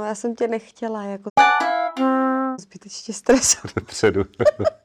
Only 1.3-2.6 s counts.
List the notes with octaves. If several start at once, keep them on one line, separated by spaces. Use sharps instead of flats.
D5 F#5 G#5 A5
E4 E5 F5
C4 F4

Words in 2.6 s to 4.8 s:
zbytečně stresovat. Předu.